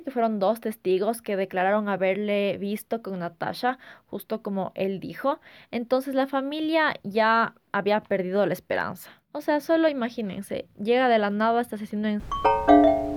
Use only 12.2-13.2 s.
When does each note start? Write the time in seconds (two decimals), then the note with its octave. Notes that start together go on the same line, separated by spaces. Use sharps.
12.32 C#6
12.45 A4 C#5 G5 A#5
12.68 D4 G#4 C#5 E5 F5 G5
12.84 E5 G5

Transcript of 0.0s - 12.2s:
que fueron dos testigos que declararon haberle visto con Natasha, justo como él dijo. Entonces la familia ya había perdido la esperanza. O sea, solo imagínense, llega de la nada este asesino en